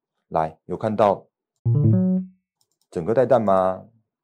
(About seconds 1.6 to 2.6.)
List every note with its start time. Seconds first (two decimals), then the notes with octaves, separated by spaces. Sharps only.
1.66 A#2
1.75 D3
1.84 A2
1.93 F#3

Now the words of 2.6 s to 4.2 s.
整个带弹吗？